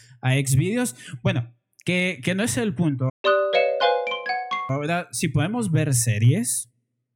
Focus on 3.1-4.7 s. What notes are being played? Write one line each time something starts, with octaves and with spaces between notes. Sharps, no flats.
G4 D5 C6 D#6 F#6
B4 C#5 D#5 F5 C#7 E7
B4 C5 F5 G#5 C6 F#6
C6 D7
F#5 G#6
C#6 C7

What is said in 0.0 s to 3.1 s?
a Xvideos. Bueno, que, que no es el punto.